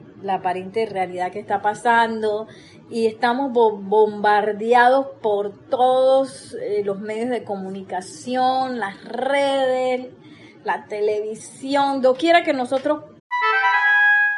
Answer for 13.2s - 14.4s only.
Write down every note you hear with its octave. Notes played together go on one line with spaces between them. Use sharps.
B5
A4
G5
B5
G#5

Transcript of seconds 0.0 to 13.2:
aparente realidad que está pasando y estamos bombardeados por todos eh, los medios de comunicación, las redes, la televisión, doquiera que nosotros